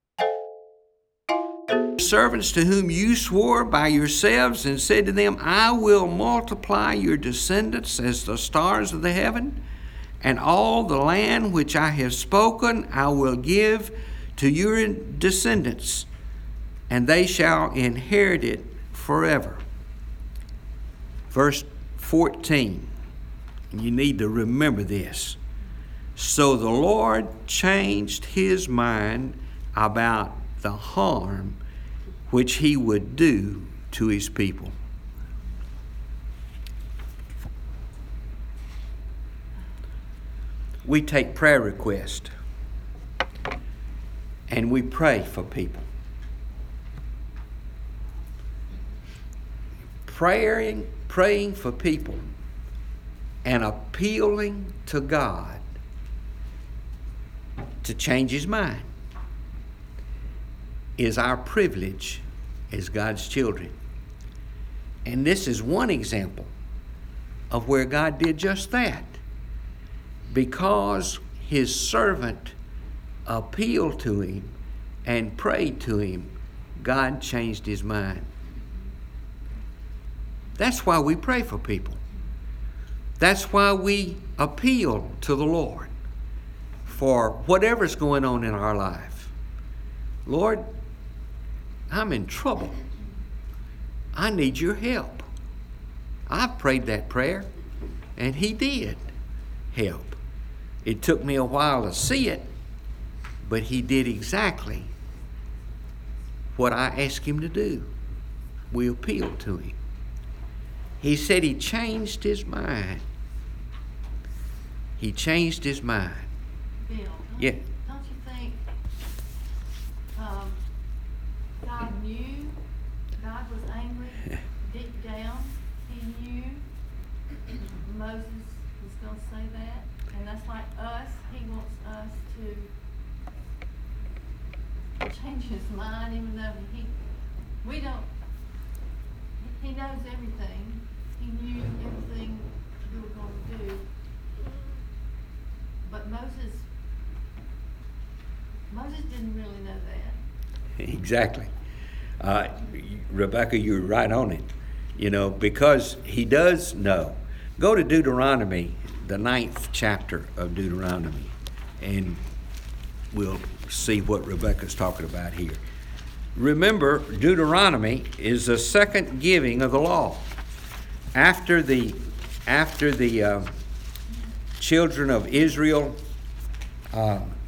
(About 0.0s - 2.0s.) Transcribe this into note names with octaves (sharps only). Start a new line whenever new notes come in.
A4 C5 D#5 F5 G5 G#5
E4 F4 D#5 F5 G#5 C6
B3 F#4 G#4 A4 C5 E5